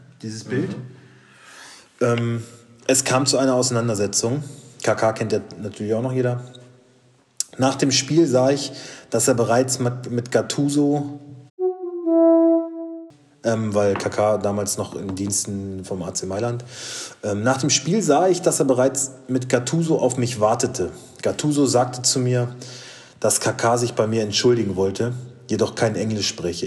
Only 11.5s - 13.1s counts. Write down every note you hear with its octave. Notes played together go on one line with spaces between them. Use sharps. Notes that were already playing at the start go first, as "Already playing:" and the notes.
F#4
F4
E4